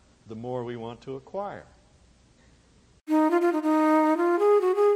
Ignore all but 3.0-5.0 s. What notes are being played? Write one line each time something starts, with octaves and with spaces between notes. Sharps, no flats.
D#4
F4
F4
D#4
D#4
F4
G#4
F#4
G#4